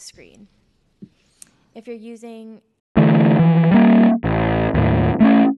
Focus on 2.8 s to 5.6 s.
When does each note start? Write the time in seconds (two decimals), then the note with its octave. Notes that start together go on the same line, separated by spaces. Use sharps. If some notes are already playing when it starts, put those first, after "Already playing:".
2.97 D3 E3 A3
3.39 E3 F3
3.71 G3 A#3
4.24 A1
4.74 D#2 A2
5.20 A3 B3 C#4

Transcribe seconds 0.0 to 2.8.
screen. If you're using,